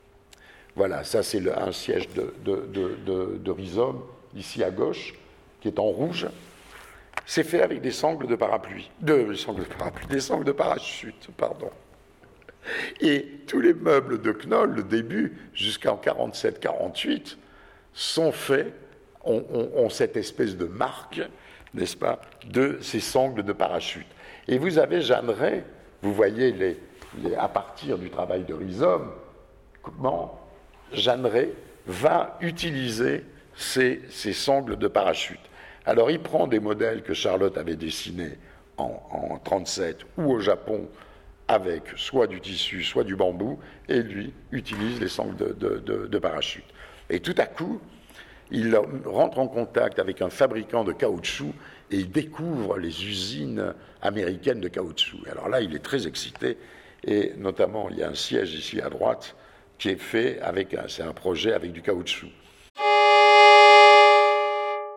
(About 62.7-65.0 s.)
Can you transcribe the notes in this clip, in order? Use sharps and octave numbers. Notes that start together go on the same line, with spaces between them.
G#4 D5